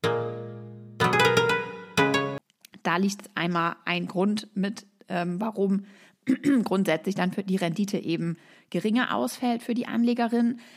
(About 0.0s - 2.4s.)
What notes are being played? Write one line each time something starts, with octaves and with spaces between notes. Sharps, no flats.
A#2 G#3 A#3
B2 F#3 B3
G#4
B4
A#4
A#4
B4
C#3 G#3 B4
C#5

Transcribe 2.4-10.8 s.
da liegt einmal ein Grund mit, ähm, warum grundsätzlich dann für die Rendite eben geringer ausfällt für die Anlegerin,